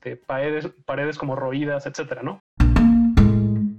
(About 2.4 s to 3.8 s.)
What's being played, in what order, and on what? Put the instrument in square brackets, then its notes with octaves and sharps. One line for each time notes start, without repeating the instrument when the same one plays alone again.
[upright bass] A#1
A#3
A2 G#3